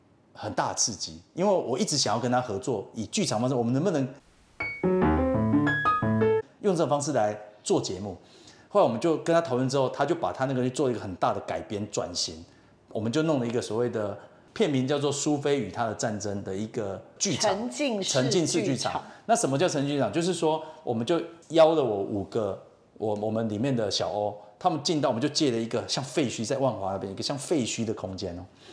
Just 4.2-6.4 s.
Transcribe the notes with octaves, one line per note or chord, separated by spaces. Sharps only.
C#7
F#3
D#2
C4
A2
D3
G#6
D#6
A2
A4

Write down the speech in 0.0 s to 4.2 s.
很大的刺激，因为我一直想要跟他合作，以剧场方式，我们能不能